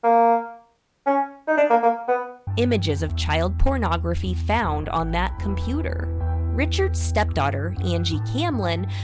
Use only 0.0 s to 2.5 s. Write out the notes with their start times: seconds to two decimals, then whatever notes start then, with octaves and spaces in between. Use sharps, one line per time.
0.04 A#3
1.06 C#4
1.48 D#4
1.57 D4
1.70 A#3
1.83 A#3
2.08 B3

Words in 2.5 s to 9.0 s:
images of child pornography found on that computer. Richard's stepdaughter, Angie Camlin,